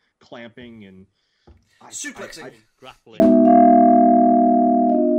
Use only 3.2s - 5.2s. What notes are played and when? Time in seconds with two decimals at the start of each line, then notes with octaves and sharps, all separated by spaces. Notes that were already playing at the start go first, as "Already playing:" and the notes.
Already playing: G#3 B3 D#4 F#4 E5
3.45 F5
4.89 B3 D4 F4 D#5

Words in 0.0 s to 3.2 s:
clamping and I- Suplexing. I- I- Grappling.